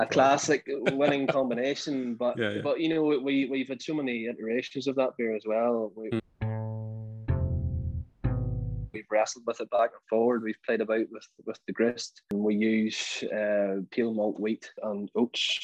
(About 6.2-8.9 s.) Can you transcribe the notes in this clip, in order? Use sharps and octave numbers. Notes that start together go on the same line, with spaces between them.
A2
D#1 F2 C3
G#1 B2 C4